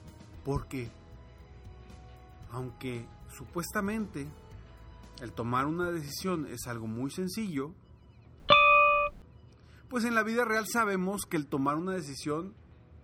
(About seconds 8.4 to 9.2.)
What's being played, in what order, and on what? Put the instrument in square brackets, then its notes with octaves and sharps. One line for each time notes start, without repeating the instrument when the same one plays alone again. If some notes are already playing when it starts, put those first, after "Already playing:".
[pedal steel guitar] D5 D6 D#6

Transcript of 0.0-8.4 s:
Porque, aunque supuestamente el tomar una decisión es algo muy sencillo,